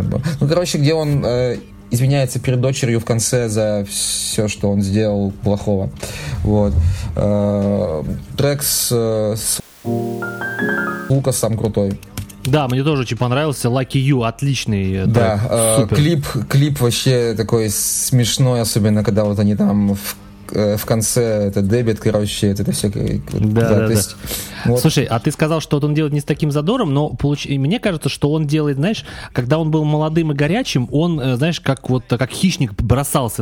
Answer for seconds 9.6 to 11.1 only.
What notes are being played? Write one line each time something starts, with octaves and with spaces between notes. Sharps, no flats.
A#2 G3 A#3
F6
G6
F3 G#3 C#4 G#6
G6
F6
D#6